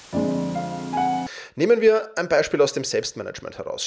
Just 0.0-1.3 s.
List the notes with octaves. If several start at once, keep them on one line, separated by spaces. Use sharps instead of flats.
F2 D3 G#3 D5
F5
G#5
F#5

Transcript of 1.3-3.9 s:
Nehmen wir ein Beispiel aus dem Selbstmanagement heraus.